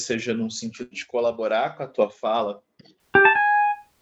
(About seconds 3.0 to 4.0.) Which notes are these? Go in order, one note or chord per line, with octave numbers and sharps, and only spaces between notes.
G4
A5
G#5